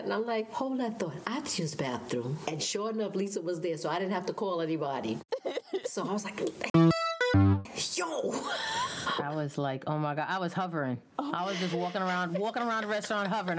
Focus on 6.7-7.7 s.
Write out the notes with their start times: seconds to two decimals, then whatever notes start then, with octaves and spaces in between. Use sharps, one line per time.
6.74 E3
6.91 E5
7.21 B4
7.34 G2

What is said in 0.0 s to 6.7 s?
And I'm like, hold that thought. I have to use bathroom. And sure enough, Lisa was there, so I didn't have to call anybody. so I was like,